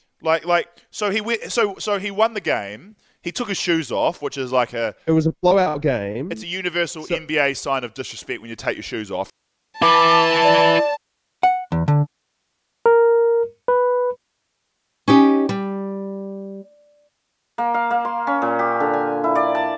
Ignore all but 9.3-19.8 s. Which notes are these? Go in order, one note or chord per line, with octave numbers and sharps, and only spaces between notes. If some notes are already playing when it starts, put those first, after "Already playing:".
E4 B4 A5 D6
D5
F#5
E2
D3
A#4
B4
C#4 D#4 G4
G3
A#3
F5
A#3
C6
C#4
A#2
G4
D3
G#5
E4
D5
A5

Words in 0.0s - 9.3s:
Like, like, so he wi- so so he won the game. He took his shoes off, which is like a It was a blowout game. it's a universal So- NBA sign of disrespect when you take your shoes off.